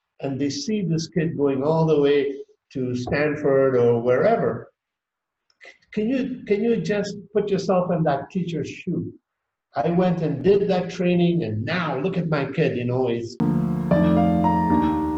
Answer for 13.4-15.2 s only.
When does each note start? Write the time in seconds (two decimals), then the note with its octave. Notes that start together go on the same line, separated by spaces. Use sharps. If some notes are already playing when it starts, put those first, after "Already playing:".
Already playing: D2 D3 F3 A#3
13.91 F2 D#3 A3 D5
14.17 F5
14.44 A#5
14.69 D#2 D#3 A#3 D4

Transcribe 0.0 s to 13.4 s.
and they see this kid going all the way to Stanford or wherever, can you, can you just put yourself in that teacher's shoe? I went and did that training, and now look at my kid, you know, he's